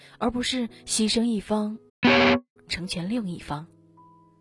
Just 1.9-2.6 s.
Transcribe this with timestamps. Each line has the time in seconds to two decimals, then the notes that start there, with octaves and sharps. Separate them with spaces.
2.05 B3
2.07 G4
2.10 C#5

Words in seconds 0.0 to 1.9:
而不是牺牲一方。